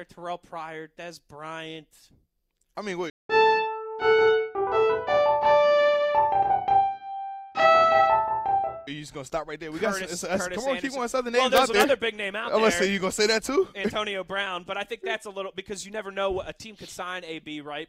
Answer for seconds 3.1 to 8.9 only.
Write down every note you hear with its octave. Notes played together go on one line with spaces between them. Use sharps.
A4 A5
A4 F#5
A4
G4
B4
A4 E5
B4
D5 F#5
A5
D5 A5
A5
G5
G5
F#5
G5
E5 G5
F#5
G5
A5
A5
G5
E5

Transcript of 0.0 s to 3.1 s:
Terrelle Pryor, Dez Bryant, I mean, what?